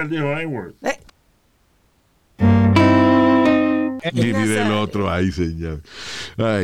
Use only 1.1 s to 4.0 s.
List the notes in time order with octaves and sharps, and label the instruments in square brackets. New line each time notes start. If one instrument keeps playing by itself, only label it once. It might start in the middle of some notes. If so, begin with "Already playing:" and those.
[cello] G2 A#3
[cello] C4 [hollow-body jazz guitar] D#4 E4
[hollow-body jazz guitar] D#4